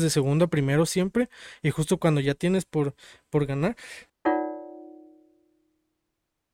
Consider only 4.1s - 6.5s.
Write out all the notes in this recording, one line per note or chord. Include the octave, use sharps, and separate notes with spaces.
D#4 F4 A#4 C#5 D5 F#5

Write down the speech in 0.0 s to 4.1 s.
de segundo a primero siempre, y justo cuando ya tienes por, por ganar,